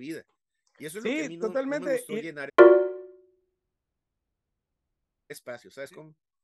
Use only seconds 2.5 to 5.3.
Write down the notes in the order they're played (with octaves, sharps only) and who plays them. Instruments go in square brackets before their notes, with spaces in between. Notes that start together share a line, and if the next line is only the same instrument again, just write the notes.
[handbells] F4 F#4 A#4 D5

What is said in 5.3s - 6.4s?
espacios, ¿sabes cómo?